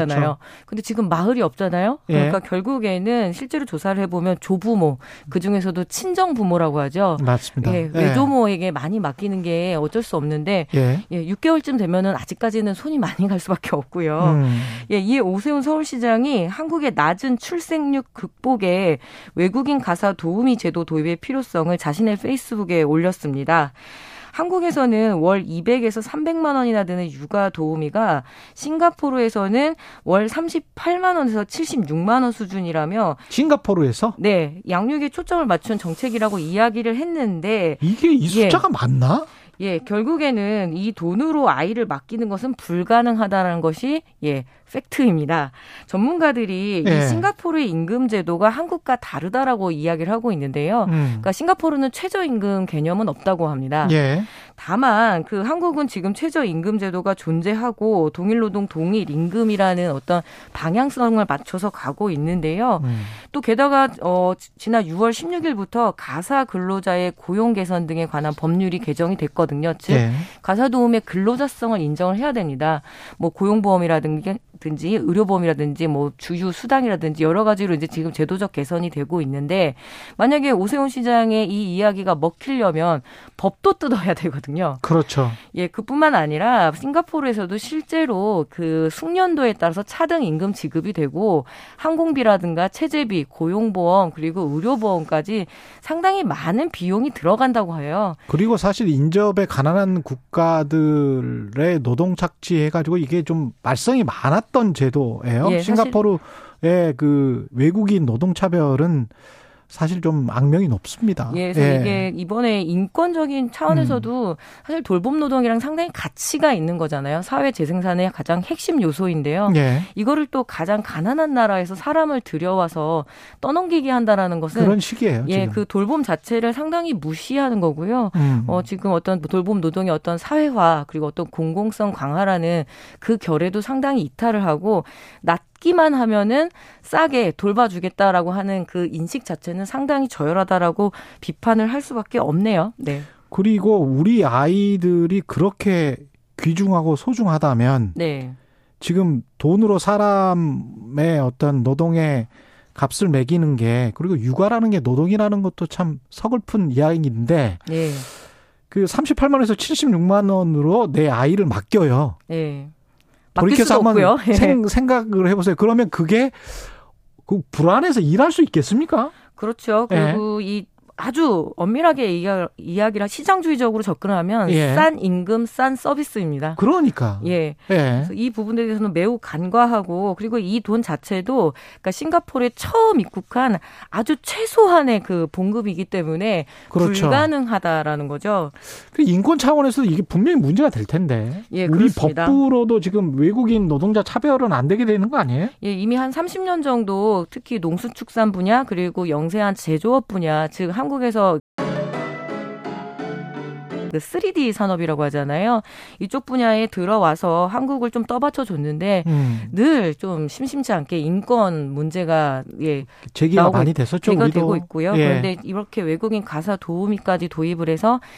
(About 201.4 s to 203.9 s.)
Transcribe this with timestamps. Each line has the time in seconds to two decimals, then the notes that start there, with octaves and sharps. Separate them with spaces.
201.58 F2 D3 F3 G#3 C#5
201.76 D5
201.93 C3 D#3 G3 B3 E5
202.28 C3 E3 G#3 C#4
202.64 F#2 C#3 E3 G#3 F5
202.99 D3 F3 A3 F#5
203.34 D3 G3 A#3
203.70 C3 F3 A3 D4